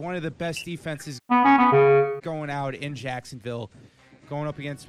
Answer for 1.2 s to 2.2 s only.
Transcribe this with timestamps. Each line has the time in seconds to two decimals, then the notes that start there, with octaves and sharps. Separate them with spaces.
1.31 B3
1.44 C#4
1.58 B3
1.72 C#3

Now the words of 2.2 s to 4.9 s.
going out in Jacksonville, going up against